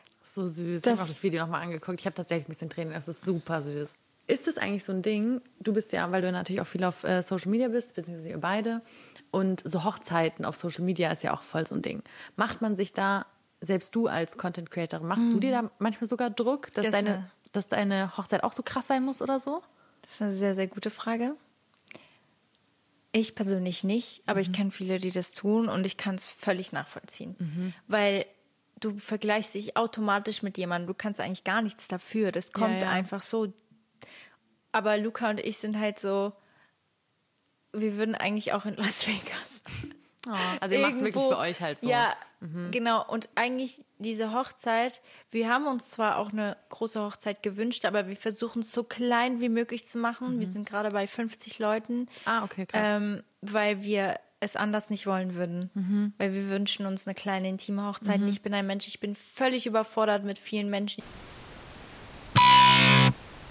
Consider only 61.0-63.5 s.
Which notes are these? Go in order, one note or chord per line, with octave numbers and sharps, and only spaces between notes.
C2 B5